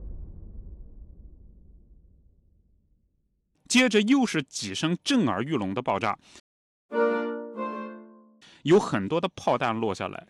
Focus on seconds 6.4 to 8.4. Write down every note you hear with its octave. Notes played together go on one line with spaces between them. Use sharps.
A#3 D4 F4 A#4 D5
A3 D4 F4 C5